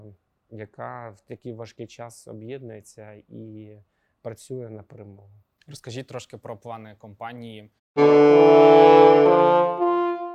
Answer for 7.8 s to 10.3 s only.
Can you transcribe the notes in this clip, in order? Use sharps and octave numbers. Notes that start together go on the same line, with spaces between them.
B2 D3
E3
F3
F4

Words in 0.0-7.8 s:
яка в такий важкий час об'єднується і працює на перемогу. Розкажіть трошки про плани компанії.